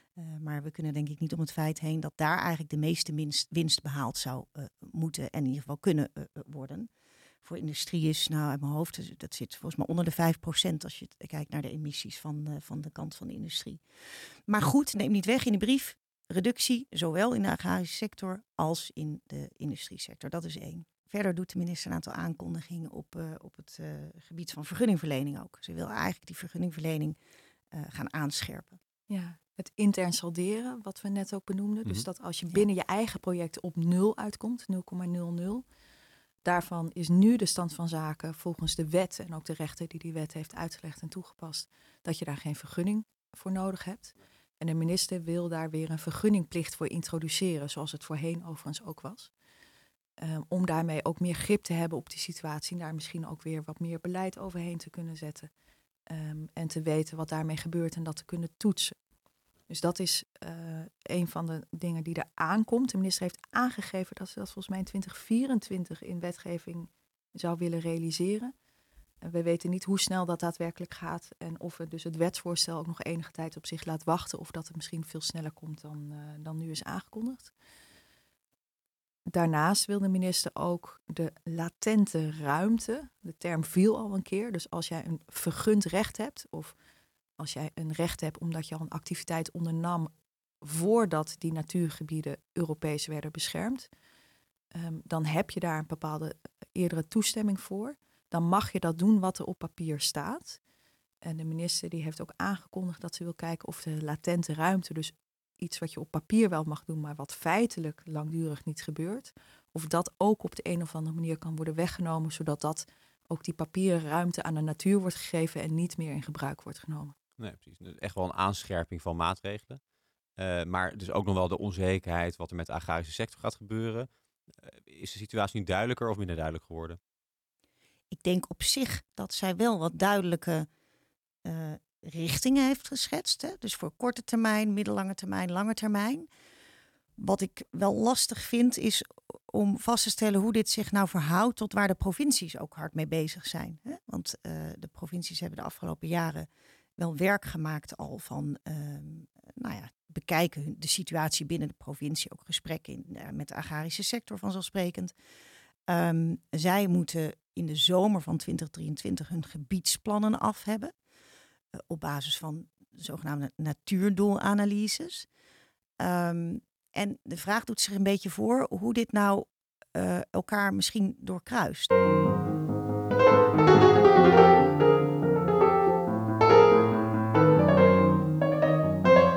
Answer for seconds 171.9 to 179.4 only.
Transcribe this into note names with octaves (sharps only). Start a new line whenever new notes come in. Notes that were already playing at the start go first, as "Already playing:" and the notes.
Already playing: F#2 A#4 C5
D#3
G#2
D#3
G#2
G#2
G#2 B4
C5
A4 B4
G#2
D#3 A4
F#4 G#4
G#2
F#4 G#4
F3 G#4
G4
F2 F#4
F4 G4
A#4
F3 G4 A4
D3
F3 G#4 A#4
D3
F2 A#4
A4
F3 G#4
F3 G4 A4
F3
A2
A2
A4
F3 G#4 A#4
A2
A2
A2
D#3 A4 B4
F#2 D5
C#5
F#2 A#4 C5
D#3
D#3
D#3 C#5
D5
D#3 C#5 D#5
F#2
F2 C5
C#5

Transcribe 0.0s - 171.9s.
maar we kunnen denk ik niet om het feit heen dat daar eigenlijk de meeste winst, winst behaald zou moeten en in ieder geval kunnen worden. Voor industrie is, nou uit mijn hoofd, dat zit volgens mij onder de 5% als je kijkt naar de emissies van, van de kant van de industrie. Maar goed, neem niet weg in de brief reductie, zowel in de agrarische sector als in de industriesector. Dat is één. Verder doet de minister een aantal aankondigingen op, uh, op het uh, gebied van vergunningverlening ook. Ze wil eigenlijk die vergunningverlening uh, gaan aanscherpen. Ja, het intern salderen, wat we net ook benoemden. Mm -hmm. Dus dat als je binnen je eigen project op nul uitkomt, 0,00. Daarvan is nu de stand van zaken volgens de wet en ook de rechter die die wet heeft uitgelegd en toegepast, dat je daar geen vergunning voor nodig hebt. En de minister wil daar weer een vergunningplicht voor introduceren, zoals het voorheen overigens ook was. Um, om daarmee ook meer grip te hebben op die situatie en daar misschien ook weer wat meer beleid overheen te kunnen zetten. Um, en te weten wat daarmee gebeurt en dat te kunnen toetsen. Dus dat is uh, een van de dingen die er aankomt. De minister heeft aangegeven dat ze dat volgens mij in 2024 in wetgeving zou willen realiseren. We weten niet hoe snel dat daadwerkelijk gaat en of het dus het wetsvoorstel ook nog enige tijd op zich laat wachten of dat het misschien veel sneller komt dan, uh, dan nu is aangekondigd. Daarnaast wil de minister ook de latente ruimte, de term viel al een keer, dus als jij een vergund recht hebt of als jij een recht hebt omdat je al een activiteit ondernam voordat die natuurgebieden Europees werden beschermd, um, dan heb je daar een bepaalde eerdere toestemming voor dan mag je dat doen wat er op papier staat. En de minister die heeft ook aangekondigd dat ze wil kijken of de latente ruimte, dus iets wat je op papier wel mag doen, maar wat feitelijk langdurig niet gebeurt, of dat ook op de een of andere manier kan worden weggenomen, zodat dat ook die papieren ruimte aan de natuur wordt gegeven en niet meer in gebruik wordt genomen. Nee, precies. Dus echt wel een aanscherping van maatregelen. Uh, maar dus ook nog wel de onzekerheid wat er met de agrarische sector gaat gebeuren. Uh, is de situatie nu duidelijker of minder duidelijk geworden? ik denk op zich dat zij wel wat duidelijke uh, richtingen heeft geschetst. Hè? Dus voor korte termijn, middellange termijn, lange termijn. Wat ik wel lastig vind is om vast te stellen hoe dit zich nou verhoudt tot waar de provincies ook hard mee bezig zijn. Hè? Want uh, de provincies hebben de afgelopen jaren wel werk gemaakt al van uh, nou ja, bekijken de situatie binnen de provincie, ook gesprekken uh, met de agrarische sector vanzelfsprekend. Um, zij moeten in de zomer van 2023 hun gebiedsplannen af hebben. Uh, op basis van zogenaamde natuurdoelanalyses. Um, en de vraag doet zich een beetje voor hoe dit nou uh, elkaar misschien doorkruist.